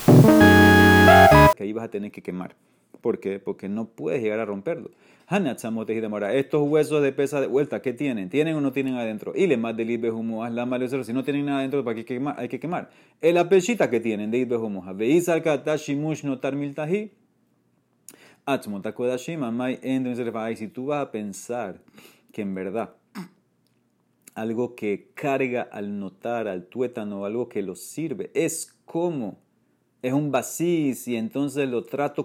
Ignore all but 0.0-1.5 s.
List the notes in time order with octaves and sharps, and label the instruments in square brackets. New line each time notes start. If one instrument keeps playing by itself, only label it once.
[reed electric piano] B2 D3 E3
A3 D#4
[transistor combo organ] F#2 G#4 G#5
[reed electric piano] E5 F5 G5
[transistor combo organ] D2 G#4 D#6 [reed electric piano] D#5 B5